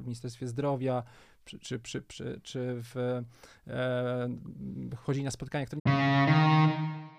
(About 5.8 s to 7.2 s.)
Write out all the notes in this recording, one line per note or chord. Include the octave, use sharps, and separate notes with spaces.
C#3
D#3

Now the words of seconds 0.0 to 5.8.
w Ministerstwie Zdrowia, czy, czy, czy, czy, czy w, e, chodzili na spotkania, które